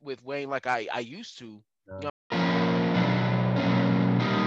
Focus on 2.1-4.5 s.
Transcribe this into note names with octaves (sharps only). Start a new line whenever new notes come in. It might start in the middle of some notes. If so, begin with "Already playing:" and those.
F3 A#3 C#4 F4 A#4
B2 F#3 B3 D4
B2 F#3 A#3 C#4
G3 A#3 D#4 G4